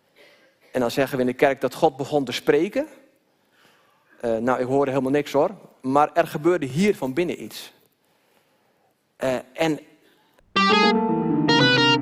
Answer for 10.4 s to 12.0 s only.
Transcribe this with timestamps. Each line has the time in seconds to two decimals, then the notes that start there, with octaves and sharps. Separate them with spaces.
10.56 G3 G4
10.70 A3 G#4
10.83 A#3
10.95 A3
11.08 E3
11.22 E3
11.29 D3
11.34 D#3
11.47 C#3 A#4
11.60 C3 B4
11.78 D3 A#4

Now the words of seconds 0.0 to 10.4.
En dan zeggen we in de kerk dat God begon te spreken. Uh, nou, ik hoorde helemaal niks hoor. Maar er gebeurde hier van binnen iets. Uh, en